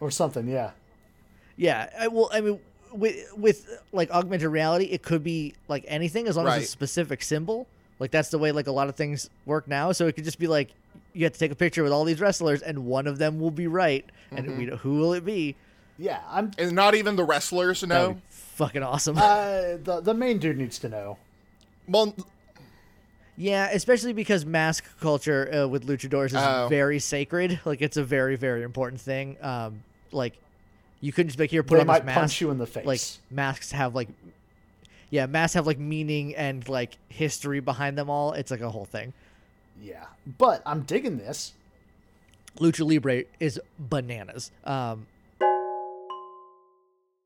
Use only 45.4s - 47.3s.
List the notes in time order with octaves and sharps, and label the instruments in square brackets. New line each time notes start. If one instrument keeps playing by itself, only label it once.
[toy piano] F#4 C5 D5 D#5 G#5
C6